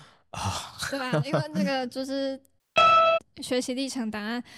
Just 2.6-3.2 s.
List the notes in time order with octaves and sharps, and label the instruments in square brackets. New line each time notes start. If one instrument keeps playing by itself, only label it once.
[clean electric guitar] E5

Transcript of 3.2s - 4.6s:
学习历程档案，